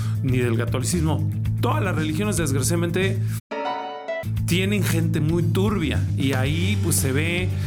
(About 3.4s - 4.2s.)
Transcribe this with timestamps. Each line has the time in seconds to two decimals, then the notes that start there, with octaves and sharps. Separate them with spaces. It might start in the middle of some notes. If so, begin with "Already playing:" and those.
3.51 C#4 A4 D5 D#5 A#5
3.65 F#5 B5
4.08 E5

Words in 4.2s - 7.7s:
tienen gente muy turbia y ahí pues se ve,